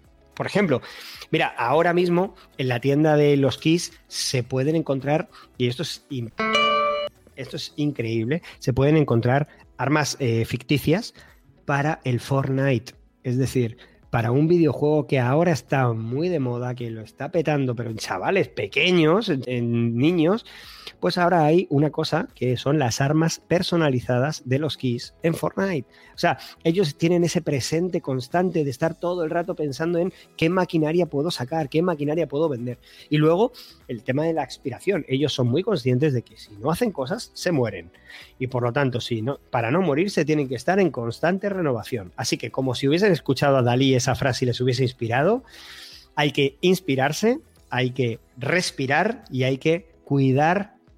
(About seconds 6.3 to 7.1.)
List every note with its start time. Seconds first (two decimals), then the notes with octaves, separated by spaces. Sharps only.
6.39 A3
6.55 D5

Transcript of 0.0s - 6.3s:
por ejemplo, mira, ahora mismo en la tienda de los Keys se pueden encontrar, y esto es,